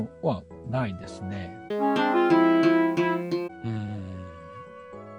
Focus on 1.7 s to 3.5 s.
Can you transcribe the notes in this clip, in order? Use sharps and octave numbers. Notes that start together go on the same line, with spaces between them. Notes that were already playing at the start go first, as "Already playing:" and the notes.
Already playing: G#3
C#4
C4 D4
F4
F3 E4
F3
F3 E4
F3